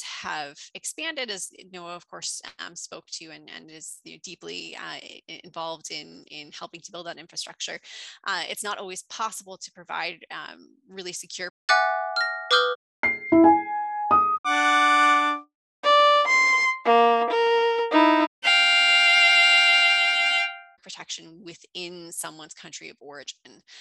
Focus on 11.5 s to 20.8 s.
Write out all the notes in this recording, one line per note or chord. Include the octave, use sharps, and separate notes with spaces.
E5 F#5 G#5 D6 F#6 A6
F6 A#6
B4 D6 D#6 F6 G6 G7
C7
E4
G#5
D#6
D4 F#5 D6
D5
C6
A#3
A#4
D#4 E4
F5 G5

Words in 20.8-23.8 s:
protection within someone's country of origin.